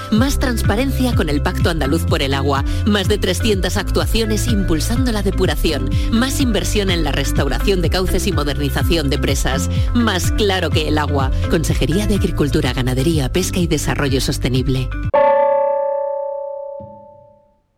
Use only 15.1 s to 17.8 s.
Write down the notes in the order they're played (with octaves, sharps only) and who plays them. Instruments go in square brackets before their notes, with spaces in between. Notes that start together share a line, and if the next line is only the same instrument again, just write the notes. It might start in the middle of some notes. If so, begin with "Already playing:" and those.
[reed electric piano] C#5 D5 A5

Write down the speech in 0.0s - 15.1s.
Más transparencia con el Pacto Andaluz por el Agua. Más de 300 actuaciones impulsando la depuración. Más inversión en la restauración de cauces y modernización de presas. Más claro que el agua. Consejería de Agricultura, Ganadería, Pesca y Desarrollo Sostenible.